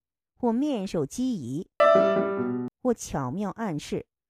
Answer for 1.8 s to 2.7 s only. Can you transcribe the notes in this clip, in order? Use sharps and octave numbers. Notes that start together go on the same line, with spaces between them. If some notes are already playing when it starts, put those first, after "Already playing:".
Already playing: D5 E5
G3
G3
B2